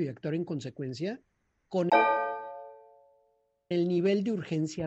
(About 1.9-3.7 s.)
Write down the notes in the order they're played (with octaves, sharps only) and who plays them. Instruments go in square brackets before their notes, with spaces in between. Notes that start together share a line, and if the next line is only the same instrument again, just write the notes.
[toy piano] A4 C#5 F5 A5